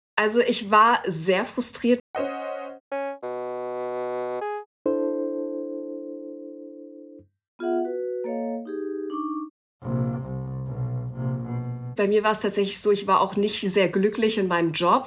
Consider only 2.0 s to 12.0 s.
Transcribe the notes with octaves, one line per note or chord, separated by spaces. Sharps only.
C#4 C5 D#5 F#5
C#4
B2
G#4
D4 E4 A4 C5
B3 F4 G#4 E5 F#5
F#4 B4
A#3 A4 C#5 D#5 F5
D#4 G4 G#4
D4 D#4 C#6 D6
A#1 C3
C2
B1 B2
A#1 C3
B2